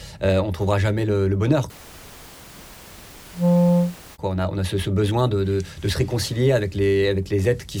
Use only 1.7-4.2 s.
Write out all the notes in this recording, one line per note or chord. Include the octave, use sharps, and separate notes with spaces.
F3